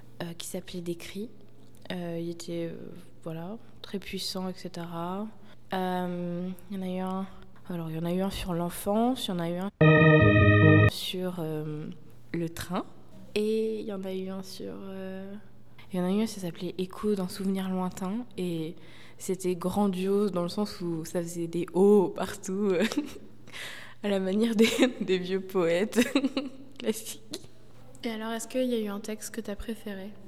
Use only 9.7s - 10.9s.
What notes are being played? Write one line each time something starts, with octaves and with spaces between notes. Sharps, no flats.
D#3 D#5
D#3
G#2
G#2
D#3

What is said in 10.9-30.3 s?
sur le train, et il y en a eu un sur. il y en a eu un, ça s'appelait Écho d'un souvenir lointain et c'était grandiose dans le sens où ça faisait des hauts partout, à la manière des, des vieux poètes classiques. Et alors, est-ce qu'il y a eu un texte que tu as préféré?